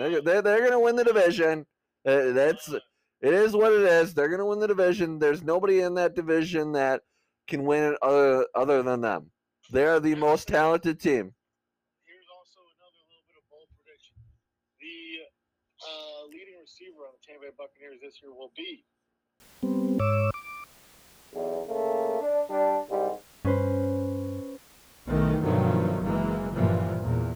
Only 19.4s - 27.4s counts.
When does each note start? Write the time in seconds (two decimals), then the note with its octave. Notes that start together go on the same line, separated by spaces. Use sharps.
19.63 G3 B3 C4
20.00 G#2 C#5 D6 E6
20.34 D6
21.33 B1 E2
21.66 C#3 A3 A#3
22.21 D4
22.49 G3 D4
22.88 C2 G#2 G3
23.45 G2 C#4 B4 C5
25.08 B1 D#3 E3 A3 B3
25.42 G2 B2 D#3 F3 F#3 A3
26.03 F#1 E3 G#3 A#3
26.54 G2 A#2 E3 F3
27.02 E2 A#2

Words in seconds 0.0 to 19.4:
They're they're, they're gonna win the division. Uh, that's it is what it is. They're gonna win the division. There's nobody in that division that can win it other other than them. They are the most talented team. Here's also another little bit of bold prediction. The uh, leading receiver on the Tampa Bay Buccaneers this year will be